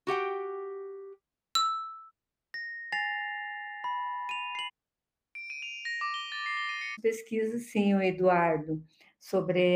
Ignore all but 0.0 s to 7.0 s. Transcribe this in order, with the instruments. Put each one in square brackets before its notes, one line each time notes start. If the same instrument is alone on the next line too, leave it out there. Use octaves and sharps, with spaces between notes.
[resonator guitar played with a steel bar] F#4 G4 F#5 G5
[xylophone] E6
[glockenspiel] A#6
G#5 A6 A#6 C7 F7
B5
D#7 F7
C7 F#7
[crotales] D7
D#7
F7
A#6
D6
G7
A6
C7
G7
D#7
C#7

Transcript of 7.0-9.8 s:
pesquisas, sim, o Eduardo, sobre